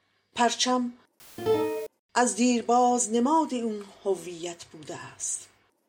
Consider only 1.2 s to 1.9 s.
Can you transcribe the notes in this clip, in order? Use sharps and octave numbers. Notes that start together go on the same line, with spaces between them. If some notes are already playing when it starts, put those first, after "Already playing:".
F4
A4
D#4